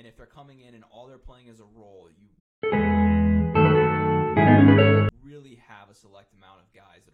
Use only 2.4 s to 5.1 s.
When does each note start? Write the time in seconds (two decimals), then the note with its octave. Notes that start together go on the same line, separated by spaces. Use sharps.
2.63 A4
2.72 D#3 G#3 G#4 B4
2.77 E2
3.54 F#2 D#3 F#3 A3 A4
3.65 B4
3.75 F#4 A4
4.36 G#2 D#3 F#3 E4 G#4
4.47 B3 D#4
4.58 C#4
4.68 G#4 B4
4.78 A4 C#5